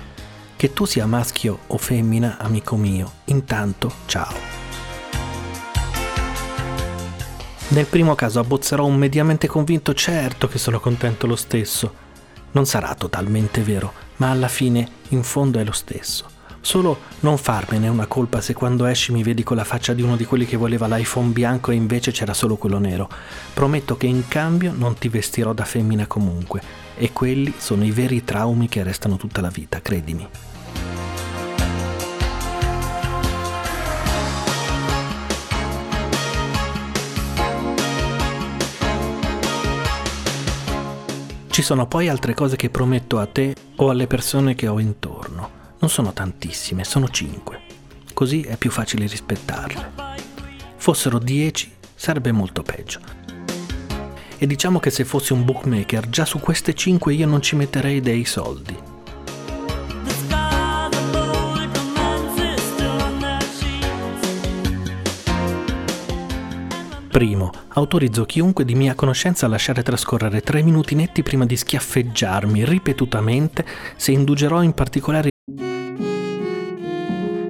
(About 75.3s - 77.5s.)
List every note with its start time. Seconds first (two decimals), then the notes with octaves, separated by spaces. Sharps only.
75.48 C#3
75.58 C3 F#4
75.99 D#3 F#3 G#4
76.40 F3 G#3 F#4
76.80 D#3 F4
76.96 F3
77.09 F#3
77.21 F3 G#3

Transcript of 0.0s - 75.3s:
Che tu sia maschio o femmina, amico mio, intanto ciao. Nel primo caso abbozzerò un mediamente convinto certo che sono contento lo stesso. Non sarà totalmente vero, ma alla fine in fondo è lo stesso. Solo non farmene una colpa se quando esci mi vedi con la faccia di uno di quelli che voleva l'iPhone bianco e invece c'era solo quello nero. Prometto che in cambio non ti vestirò da femmina comunque. E quelli sono i veri traumi che restano tutta la vita, credimi. Ci sono poi altre cose che prometto a te o alle persone che ho intorno. Non sono tantissime, sono 5. Così è più facile rispettarle. Fossero 10 sarebbe molto peggio. E diciamo che se fossi un bookmaker, già su queste 5 io non ci metterei dei soldi. Primo, autorizzo chiunque di mia conoscenza a lasciare trascorrere tre minuti netti prima di schiaffeggiarmi ripetutamente se indugerò in particolari